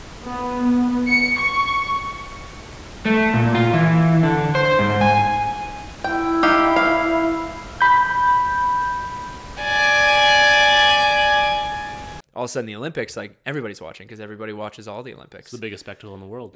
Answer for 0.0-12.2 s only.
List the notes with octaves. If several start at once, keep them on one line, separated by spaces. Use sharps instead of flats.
B3
B3
C#7
C#6
A3
A#2
F4
E3
D3
C5
G#2
G#5
E4 G5
D#4 G4 F5
F5
B5 G6
D5 G#5